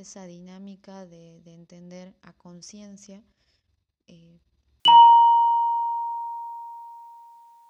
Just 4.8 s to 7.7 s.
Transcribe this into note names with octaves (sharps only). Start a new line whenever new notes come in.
A#5 F#7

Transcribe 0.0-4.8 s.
a esa dinámica de, entender a conciencia eh,